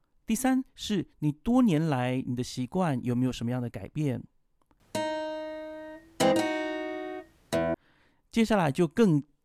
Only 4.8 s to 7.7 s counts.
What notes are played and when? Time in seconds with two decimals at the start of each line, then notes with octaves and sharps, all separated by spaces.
4.95 D#4
6.20 G2 E3 G#3 C4
6.36 D#4 F#4
7.53 E2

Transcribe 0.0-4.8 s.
第三是你多年来你的习惯有没有什么样的改变？